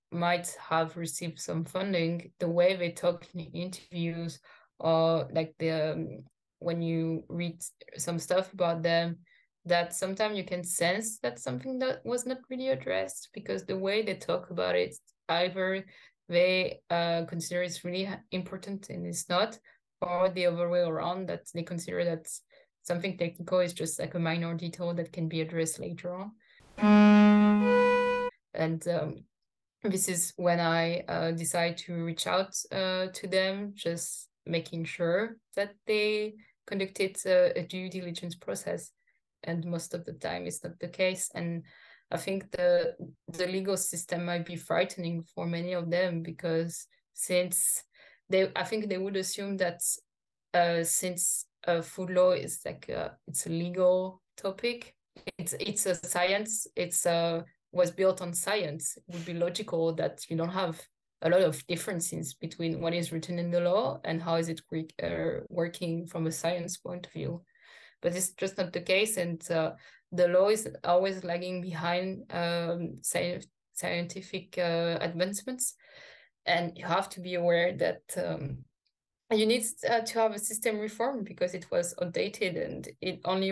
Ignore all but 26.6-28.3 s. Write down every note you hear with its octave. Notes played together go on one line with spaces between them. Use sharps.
G#3
B4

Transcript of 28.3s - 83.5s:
And um, this is when I uh, decide to reach out uh, to them, just making sure that they conducted a, a, due diligence process. And most of the time, it's not the case. And I think the the legal system might be frightening for many of them because since they, I think they would assume that uh, since uh, food law is like a, it's a legal topic, it's it's a science, it's a was built on science, it would be logical that you don't have a lot of differences between what is written in the law and how is it uh, working from a science point of view. But it's just not the case, and uh, the law is always lagging behind um, sci- scientific uh, advancements, and you have to be aware that. Um, you need uh, to have a system reform because it was outdated and it only